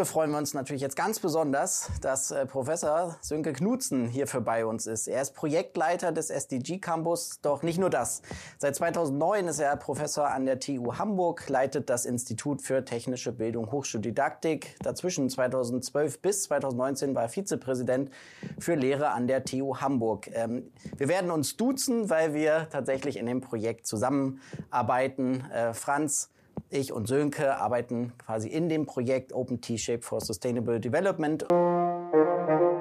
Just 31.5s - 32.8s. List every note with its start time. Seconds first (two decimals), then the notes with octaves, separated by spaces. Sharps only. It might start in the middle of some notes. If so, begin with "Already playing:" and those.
Already playing: F3
32.13 D#3
32.24 F3
32.36 F3
32.48 D#3
32.59 F3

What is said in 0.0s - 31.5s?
freuen wir uns natürlich jetzt ganz besonders, dass äh, Professor Sönke Knutzen hierfür bei uns ist. Er ist Projektleiter des SDG Campus, doch nicht nur das. Seit 2009 ist er Professor an der TU Hamburg, leitet das Institut für technische Bildung Hochschuldidaktik. Dazwischen 2012 bis 2019 war er Vizepräsident für Lehre an der TU Hamburg. Ähm, wir werden uns duzen, weil wir tatsächlich in dem Projekt zusammenarbeiten. Äh, Franz, ich und Sönke arbeiten quasi in dem Projekt Open T-Shape for Sustainable Development